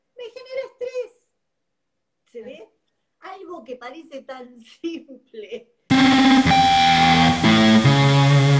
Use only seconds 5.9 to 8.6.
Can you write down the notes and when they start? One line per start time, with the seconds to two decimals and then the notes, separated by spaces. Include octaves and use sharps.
5.91 C4 C#4
6.46 E2 G5
7.44 A3 E4
7.85 C#3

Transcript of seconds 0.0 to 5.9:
Me genera estrés. ¿Se ve? Algo que parece tan simple,